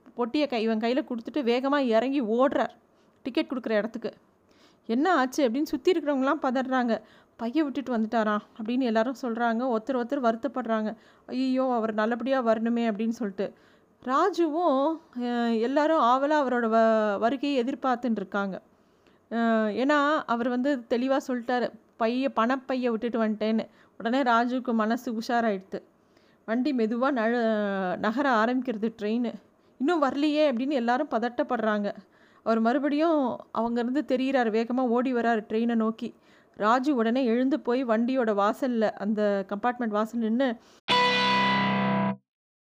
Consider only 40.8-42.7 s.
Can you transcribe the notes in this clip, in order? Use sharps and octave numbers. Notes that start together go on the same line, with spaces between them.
C2 B4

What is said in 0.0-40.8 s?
பொட்டியை கை இவன் கையில் கொடுத்துட்டு வேகமாக இறங்கி ஓடுறார் டிக்கெட் கொடுக்குற இடத்துக்கு. என்ன ஆச்சு? அப்படின்னு சுற்றி இருக்கிறவங்களாம் பதறாங்க. பைய விட்டுட்டு வந்துட்டாராம். அப்படின்னு எல்லாரும் சொல்கிறாங்க ஒருத்தர் ஒருத்தர் வருத்தப்படுறாங்க. ஐயோ அவர் நல்லபடியாக வரணுமே அப்படின்னு சொல்லிட்டு. ராஜுவும் எல்லாரும் ஆவலாக அவரோட வ வருகையை எதிர்பார்த்துட்டு இருக்காங்க. ஏன்னா அவர் வந்து தெளிவாக சொல்லிட்டாரு பைய பணப்பையை விட்டுட்டு வந்துட்டேன்னு. உடனே ராஜுவுக்கு மனசு உஷாராயிடுது வண்டி மெதுவாக நழு நகர ஆரம்பிக்கிறது ட்ரெயின் இன்னும் வரலையே அப்படின்னு எல்லாரும் பதட்டப்படுறாங்க. அவர் மறுபடியும் அவங்கேருந்து தெரிகிறார் வேகமாக ஓடி வரார் ட்ரெயினை நோக்கி. ராஜு உடனே எழுந்து போய் வண்டியோட வாசலில் அந்த கம்பார்ட்மெண்ட் வாசல் நின்று